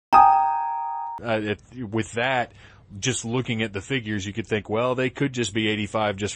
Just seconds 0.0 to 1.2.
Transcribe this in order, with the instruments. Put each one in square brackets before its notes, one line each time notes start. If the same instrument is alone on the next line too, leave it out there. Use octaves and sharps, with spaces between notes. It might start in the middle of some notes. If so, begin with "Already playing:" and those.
[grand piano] G5 G#5 D#6 [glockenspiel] A#5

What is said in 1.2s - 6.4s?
Uh, it, with that, just looking at the figures, you could think, well, they could just be 85 just